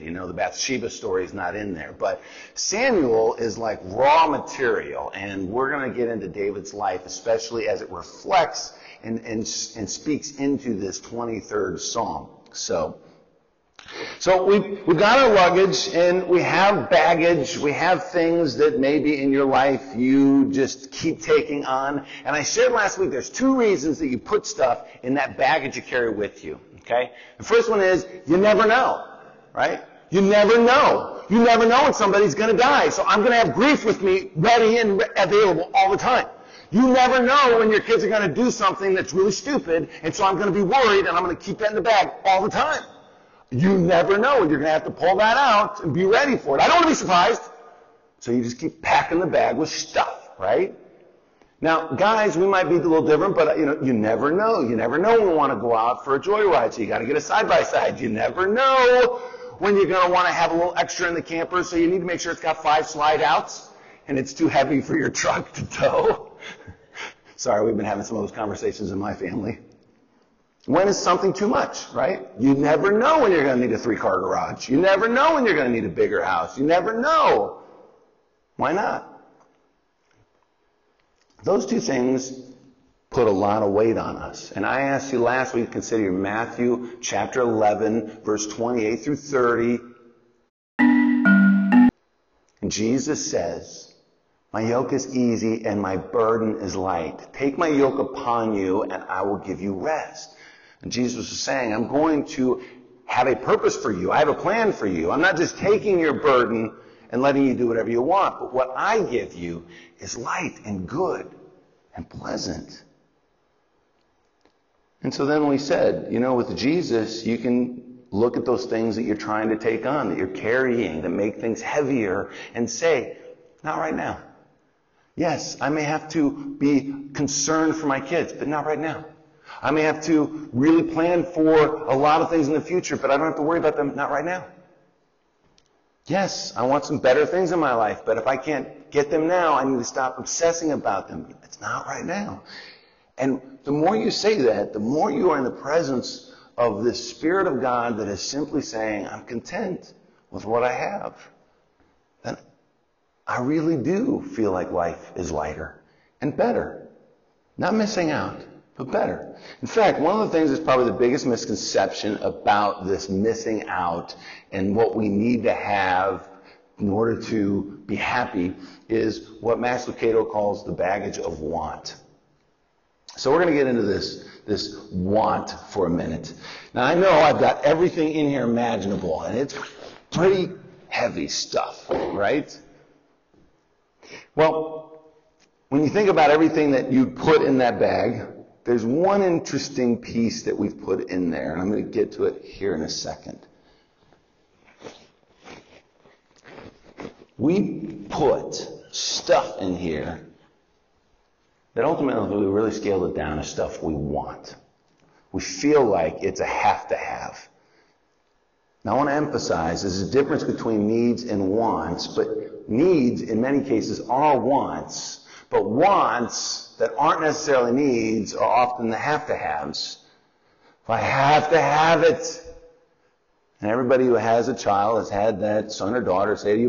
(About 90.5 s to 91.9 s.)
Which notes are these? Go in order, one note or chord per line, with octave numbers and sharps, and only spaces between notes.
B3 D4
G3
B3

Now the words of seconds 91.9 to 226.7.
And Jesus says, My yoke is easy and my burden is light. Take my yoke upon you and I will give you rest. And Jesus is saying, I'm going to have a purpose for you. I have a plan for you. I'm not just taking your burden and letting you do whatever you want, but what I give you is light and good and pleasant. And so then we said, you know, with Jesus, you can look at those things that you're trying to take on, that you're carrying, that make things heavier, and say, not right now. Yes, I may have to be concerned for my kids, but not right now. I may have to really plan for a lot of things in the future, but I don't have to worry about them not right now. Yes, I want some better things in my life, but if I can't get them now, I need to stop obsessing about them. It's not right now. And the more you say that, the more you are in the presence of the Spirit of God that is simply saying, I'm content with what I have. Then I really do feel like life is lighter and better. Not missing out but better. In fact, one of the things that's probably the biggest misconception about this missing out and what we need to have in order to be happy is what Max Lucado calls the baggage of want. So we're going to get into this, this want for a minute. Now I know I've got everything in here imaginable and it's pretty heavy stuff, right? Well, when you think about everything that you put in that bag, there's one interesting piece that we've put in there, and I'm going to get to it here in a second. We put stuff in here that ultimately we really scaled it down to stuff we want. We feel like it's a have to have. Now I want to emphasize there's a difference between needs and wants, but needs in many cases are wants, but wants that aren't necessarily needs are often the have to haves. If I have to have it, and everybody who has a child has had that son or daughter say to you,